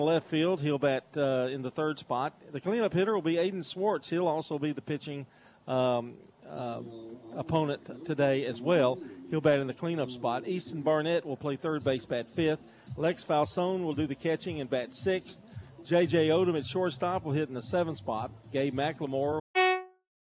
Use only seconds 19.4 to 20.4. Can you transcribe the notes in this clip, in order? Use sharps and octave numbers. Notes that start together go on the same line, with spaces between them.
F#4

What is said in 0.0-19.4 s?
left field. He'll bat uh, in the third spot. The cleanup hitter will be Aiden Swartz. He'll also be the pitching um, uh, opponent today as well. He'll bat in the cleanup spot. Easton Barnett will play third base, bat fifth. Lex Falsone will do the catching and bat sixth. J.J. Odom at shortstop will hit in the seventh spot. Gabe McLemore